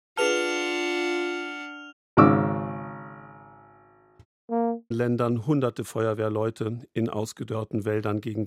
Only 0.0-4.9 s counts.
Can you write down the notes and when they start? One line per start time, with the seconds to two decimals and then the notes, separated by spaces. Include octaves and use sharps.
0.17 D4 F4 G#4 B4 F#5 A5 F6 F7
2.17 G#1 G#2 C#3 D6 E6
4.50 A#3